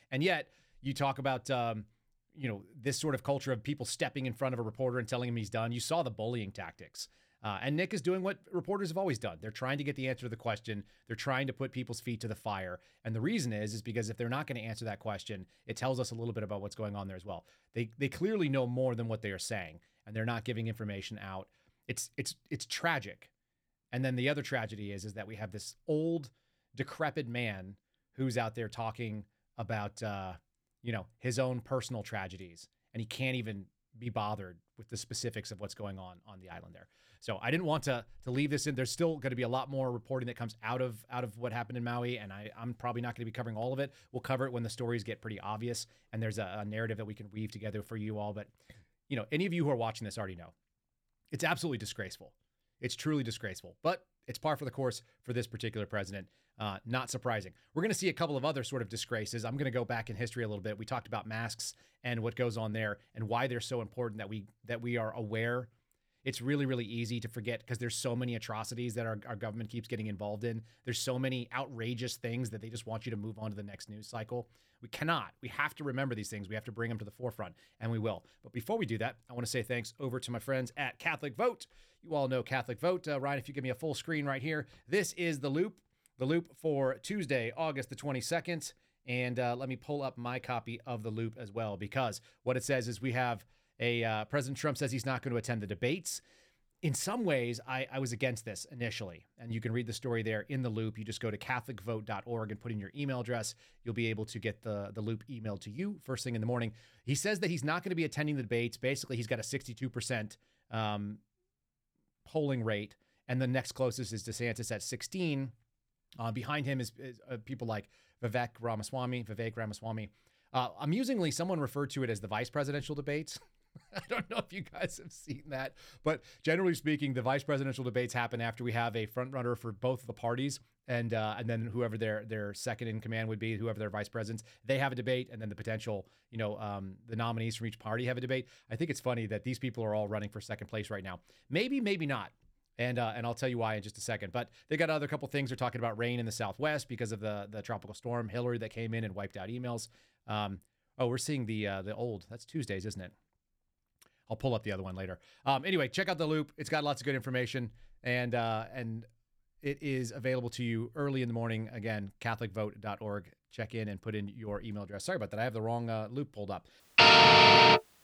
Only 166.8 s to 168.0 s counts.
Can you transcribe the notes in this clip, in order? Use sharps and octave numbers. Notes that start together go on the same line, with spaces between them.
F#4 A4 A#4 D#5 F5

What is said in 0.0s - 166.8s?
And yet, you talk about, um, you know, this sort of culture of people stepping in front of a reporter and telling him he's done. You saw the bullying tactics. Uh, and Nick is doing what reporters have always done. They're trying to get the answer to the question. They're trying to put people's feet to the fire. And the reason is, is because if they're not going to answer that question, it tells us a little bit about what's going on there as well. They they clearly know more than what they are saying, and they're not giving information out. It's it's it's tragic. And then the other tragedy is is that we have this old, decrepit man who's out there talking about uh, you know his own personal tragedies, and he can't even be bothered with the specifics of what's going on on the island there. So I didn't want to to leave this in. There's still going to be a lot more reporting that comes out of out of what happened in Maui, and I, I'm probably not going to be covering all of it. We'll cover it when the stories get pretty obvious and there's a, a narrative that we can weave together for you all. But you know, any of you who are watching this already know it's absolutely disgraceful. It's truly disgraceful. But it's par for the course for this particular president. Uh, not surprising. We're going to see a couple of other sort of disgraces. I'm going to go back in history a little bit. We talked about masks and what goes on there and why they're so important that we that we are aware it's really, really easy to forget because there's so many atrocities that our, our government keeps getting involved in. There's so many outrageous things that they just want you to move on to the next news cycle. We cannot. We have to remember these things. We have to bring them to the forefront, and we will. But before we do that, I want to say thanks over to my friends at Catholic Vote. You all know Catholic Vote. Uh, Ryan, if you give me a full screen right here, this is the loop. The loop for Tuesday, August the 22nd. And uh, let me pull up my copy of the loop as well, because what it says is we have a uh, President Trump says he's not going to attend the debates. In some ways, I, I was against this initially, and you can read the story there in the loop. You just go to CatholicVote.org and put in your email address. You'll be able to get the the loop emailed to you first thing in the morning. He says that he's not going to be attending the debates. Basically, he's got a 62 percent um, polling rate, and the next closest is DeSantis at 16. Uh, behind him is, is uh, people like Vivek Ramaswamy, Vivek Ramaswamy. Uh, amusingly, someone referred to it as the vice presidential debates. I don't know if you guys have seen that, but generally speaking, the vice presidential debates happen after we have a front runner for both the parties, and uh, and then whoever their their second in command would be, whoever their vice presidents, they have a debate, and then the potential, you know, um, the nominees from each party have a debate. I think it's funny that these people are all running for second place right now. Maybe, maybe not. And uh, and I'll tell you why in just a second. But they got other couple things. They're talking about rain in the Southwest because of the the tropical storm Hillary that came in and wiped out emails. Um, oh, we're seeing the uh, the old. That's Tuesdays, isn't it? I'll pull up the other one later. Um, anyway, check out the loop. It's got lots of good information, and uh, and it is available to you early in the morning. Again, CatholicVote.org. Check in and put in your email address. Sorry about that. I have the wrong uh, loop pulled up.